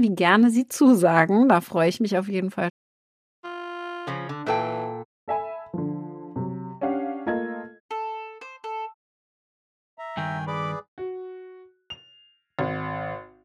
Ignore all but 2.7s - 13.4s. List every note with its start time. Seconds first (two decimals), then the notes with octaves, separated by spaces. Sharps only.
3.44 F4
4.07 C#3 F3 C#4
4.29 D3
4.46 A#2 E3 A4 G5
5.28 A4 E5 G#5 B5
5.73 D3 F3
6.36 C3 F#3
6.81 C#4 D4 G4 F5 F#5
7.26 A3 A#3 F4 A4 D#5 G#6
7.91 A4
8.41 C5
8.64 A4
9.98 E5 A#5
10.17 G2 D#3 G5 G#5
10.47 G#4 B4 D5 B5 D6
10.98 F#4
11.90 F7
12.59 G#1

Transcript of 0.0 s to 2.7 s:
wie gerne sie zusagen. Da freue ich mich auf jeden Fall